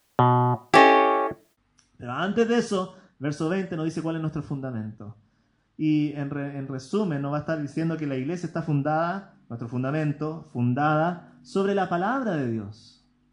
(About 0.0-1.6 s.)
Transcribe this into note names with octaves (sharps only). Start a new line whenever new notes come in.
B2
C#4 E4 G4 A4 D#5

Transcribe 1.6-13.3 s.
Pero antes de eso, Verso 20 nos dice cuál es nuestro fundamento. Y en, en, resumen nos va a estar diciendo que la iglesia está fundada, nuestro fundamento, fundada sobre la palabra de Dios.